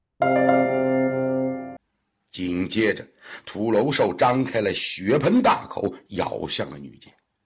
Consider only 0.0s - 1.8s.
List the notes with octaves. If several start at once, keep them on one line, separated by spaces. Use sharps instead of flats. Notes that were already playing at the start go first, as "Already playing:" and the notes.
C3 F5
D5
F5
C3
C3